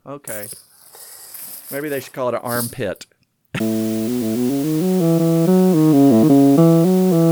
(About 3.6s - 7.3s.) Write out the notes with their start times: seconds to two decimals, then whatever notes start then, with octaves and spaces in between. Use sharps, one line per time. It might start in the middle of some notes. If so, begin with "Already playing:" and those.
Already playing: A2
4.08 B2
4.22 A2
4.36 B2
4.50 C#3
4.64 D#3
4.81 F#3
5.01 E3
5.19 E3
5.47 F#3
5.74 D#3
5.93 C#3
6.12 A2
6.23 D#3
6.29 C#3
6.57 E3
6.85 F#3
7.12 E3